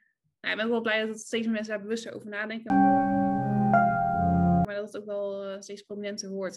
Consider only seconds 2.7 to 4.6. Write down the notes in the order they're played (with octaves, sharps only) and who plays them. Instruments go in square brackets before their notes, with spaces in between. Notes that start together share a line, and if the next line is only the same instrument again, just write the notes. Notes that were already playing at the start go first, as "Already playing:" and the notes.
Already playing: [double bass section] C3 G3 C#4 [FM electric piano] G5
[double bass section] C3 F3 G#3
[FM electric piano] F5
[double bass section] F2 C#3 F3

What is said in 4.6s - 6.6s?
maar dat het ook wel eh, steeds prominenter wordt.